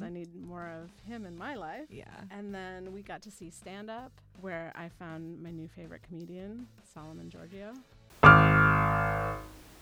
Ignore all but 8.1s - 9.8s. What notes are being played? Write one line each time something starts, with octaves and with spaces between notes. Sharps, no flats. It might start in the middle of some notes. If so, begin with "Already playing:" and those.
G#1 D6 F6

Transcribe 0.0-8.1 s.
I need more of him in my life. yeah. And then we got to see stand up, where I found my new favorite comedian, Solomon Giorgio.